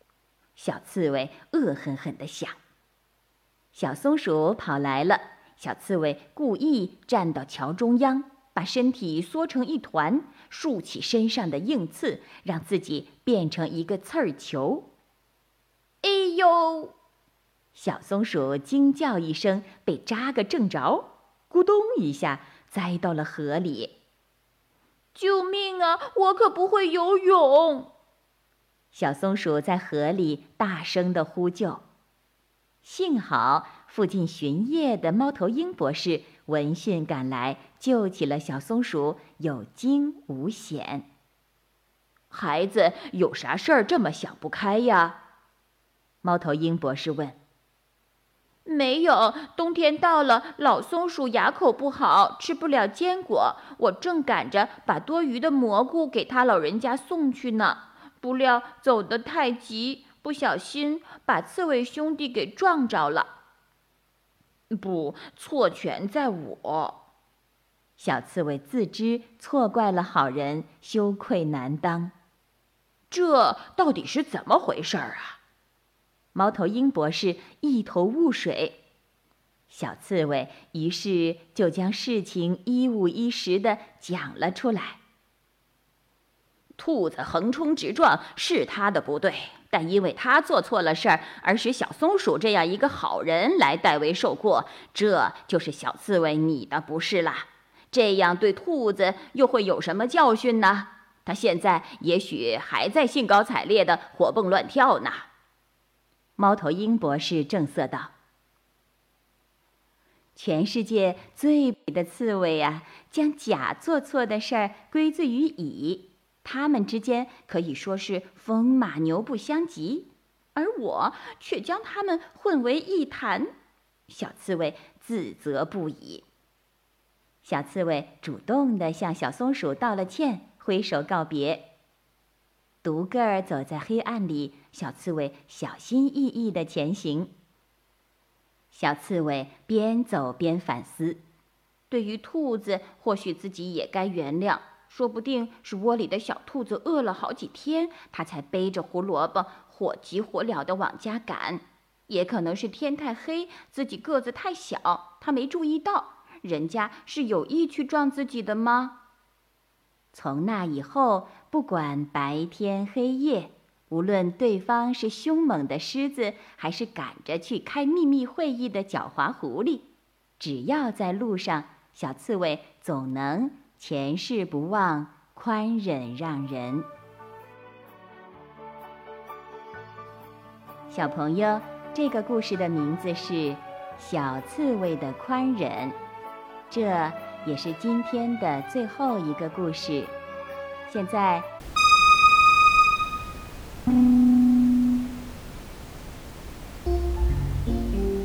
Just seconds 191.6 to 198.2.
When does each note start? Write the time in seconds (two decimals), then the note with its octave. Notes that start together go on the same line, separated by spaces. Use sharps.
191.76 D#6
193.87 B3 C#4
196.86 C2 F4
197.17 A#1 A5
197.30 G1 C2 F#2 C#3
197.67 G#1 A#3 C#4 F4
197.93 G3 G4